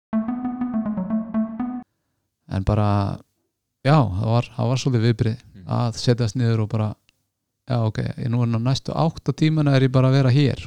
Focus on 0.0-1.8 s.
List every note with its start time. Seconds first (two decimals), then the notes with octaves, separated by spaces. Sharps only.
0.13 A3
0.28 B3
0.45 B3
0.61 B3
0.74 A3
0.86 G#3
0.97 F#3
1.10 A3
1.34 A3
1.60 B3